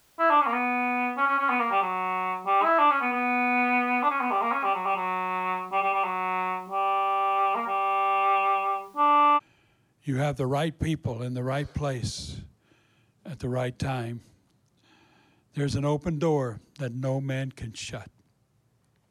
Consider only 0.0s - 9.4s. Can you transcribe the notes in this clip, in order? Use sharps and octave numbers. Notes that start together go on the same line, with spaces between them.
E4
D4
C#4
A#3
B3
C#4
C#4
C#4
B3
A#3
G3
F#3
G3
E4
D4
C#4
B3
B3
D4
C#4
B3
G3
A#3
C#4
G3
F#3
G3
F#3
G3
G3
G3
F#3
G3
A#3
G3
D4